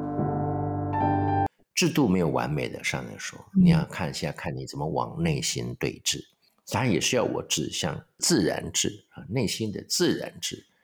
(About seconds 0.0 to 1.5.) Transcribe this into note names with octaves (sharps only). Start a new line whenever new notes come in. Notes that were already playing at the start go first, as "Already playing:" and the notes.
Already playing: G1 G2 D3
G1 G2 D3
A5
G1 G2 D3 G5
G5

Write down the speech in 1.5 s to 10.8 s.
制度没有完美的，上来说你要看一下，看你怎么往内心对峙。当然也是要我指向自然智啊，内心的自然智，